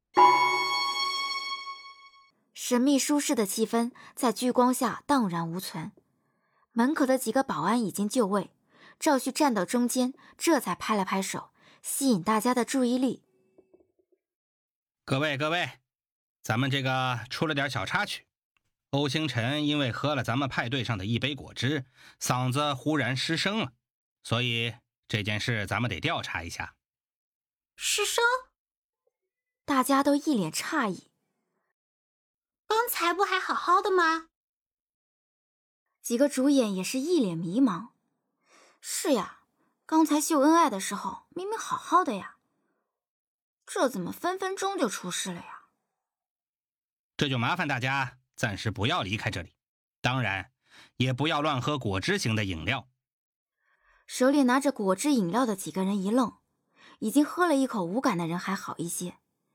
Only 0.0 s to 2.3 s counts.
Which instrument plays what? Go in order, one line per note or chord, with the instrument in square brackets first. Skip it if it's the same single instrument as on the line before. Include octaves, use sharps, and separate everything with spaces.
[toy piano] F#4 G#5 B5 [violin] C#6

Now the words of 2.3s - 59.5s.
神秘舒适的气氛在聚光下荡然无存。门口的几个保安已经就位，赵旭站到中间，这才拍了拍手，吸引大家的注意力。各位各位，咱们这个出了点小插曲。欧星辰因为喝了咱们派对上的一杯果汁，嗓子忽然失声了，所以这件事咱们得调查一下。失声？大家都一脸诧异。刚才不还好好的吗？几个主演也是一脸迷茫。是呀，刚才秀恩爱的时候明明好好的呀。这怎么分分钟就出事了呀？这就麻烦大家暂时不要离开这里。当然，也不要乱喝果汁型的饮料。手里拿着果汁饮料的几个人一愣，已经喝了一口无感的人还好一些，